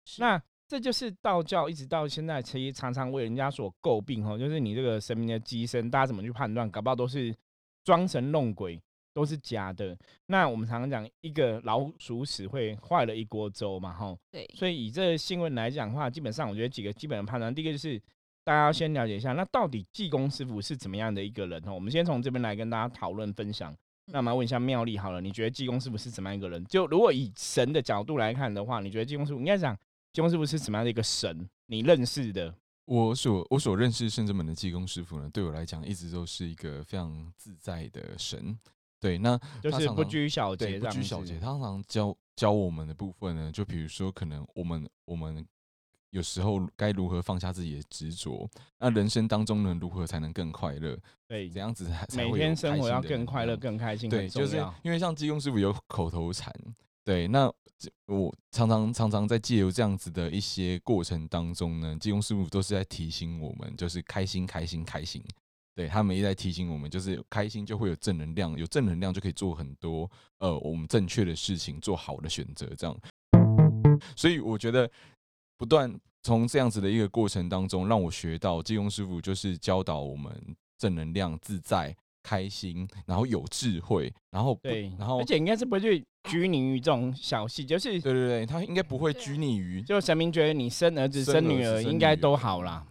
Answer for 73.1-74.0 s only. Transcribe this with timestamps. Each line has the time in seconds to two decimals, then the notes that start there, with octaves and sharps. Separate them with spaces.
73.33 A2 F3
73.58 D#3
73.85 D3